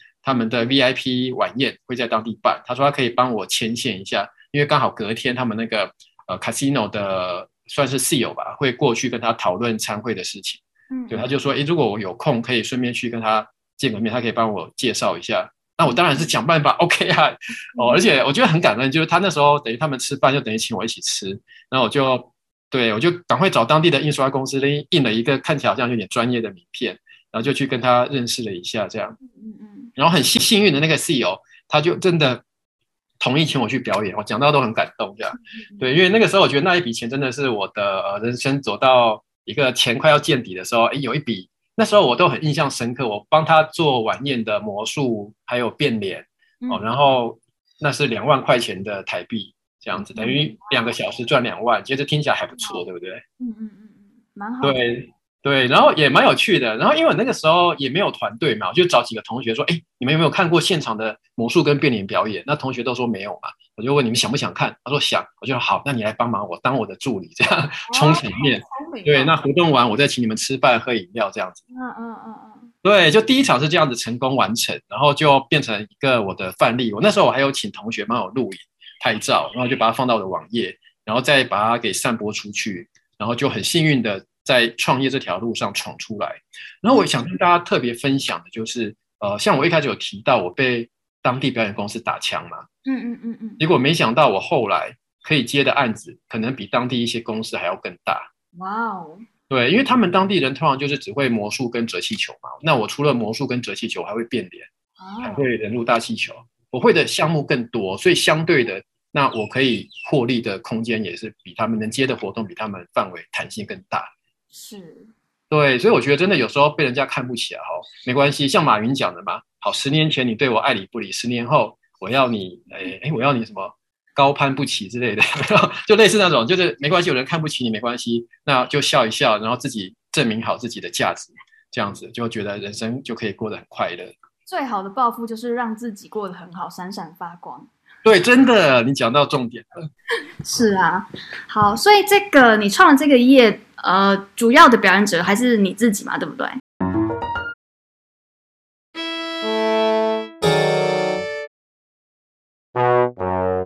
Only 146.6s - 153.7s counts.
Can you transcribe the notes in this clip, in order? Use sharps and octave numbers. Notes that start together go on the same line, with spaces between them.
F#2
A2
A#4
A#5
F6
E4 E5
A3
D#3 F#3 G#4 A4 D5
B2
F#2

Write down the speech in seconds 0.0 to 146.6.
他们的 VIP 晚宴会在当地办，他说他可以帮我牵线一下，因为刚好隔天他们那个 呃 casino 的。算是室友吧，会过去跟他讨论参会的事情。嗯，对，他就说，诶，如果我有空，可以顺便去跟他见个面，他可以帮我介绍一下。那我当然是想办法，OK 啊。哦，而且我觉得很感恩，就是他那时候等于他们吃饭，就等于请我一起吃。然后我就对我就赶快找当地的印刷公司，印了一个看起来好像有点专业的名片，然后就去跟他认识了一下，这样。嗯嗯。然后很幸幸运的那个室友，他就真的。同意请我去表演，我讲到都很感动，这样，对，因为那个时候我觉得那一笔钱真的是我的呃人生走到一个钱快要见底的时候，诶，有一笔，那时候我都很印象深刻，我帮他做晚宴的魔术还有变脸、嗯、哦，然后那是两万块钱的台币这样子，等于两个小时赚两万，其实听起来还不错，对不对？嗯嗯嗯嗯，蛮好。对。对，然后也蛮有趣的。然后因为我那个时候也没有团队嘛，我就找几个同学说：“哎，你们有没有看过现场的魔术跟变脸表演？”那同学都说没有嘛。我就问你们想不想看？他说想。我就说好，那你来帮忙我当我的助理，这样充场面。对，那活动完我再请你们吃饭喝饮料这样子。嗯嗯嗯嗯。对，就第一场是这样子成功完成，然后就变成一个我的范例。我那时候我还有请同学帮我录影、拍照，然后就把它放到我的网页，然后再把它给散播出去，然后就很幸运的。在创业这条路上闯出来，然后我想跟大家特别分享的就是，呃，像我一开始有提到我被当地表演公司打枪嘛，嗯嗯嗯嗯，结果没想到我后来可以接的案子，可能比当地一些公司还要更大。哇哦，对，因为他们当地人通常就是只会魔术跟折气球嘛，那我除了魔术跟折气球，还会变脸，还会人入大气球，我会的项目更多，所以相对的，那我可以获利的空间也是比他们能接的活动比他们范围弹性更大。是，对，所以我觉得真的有时候被人家看不起啊，哈，没关系，像马云讲的嘛，好，十年前你对我爱理不理，十年后我要你，哎哎，我要你什么高攀不起之类的，就类似那种，就是没关系，有人看不起你没关系，那就笑一笑，然后自己证明好自己的价值，这样子就觉得人生就可以过得很快乐。最好的报复就是让自己过得很好，闪闪发光。对，真的，你讲到重点了。是啊，好，所以这个你创的这个业，呃，主要的表演者还是你自己嘛，对不对？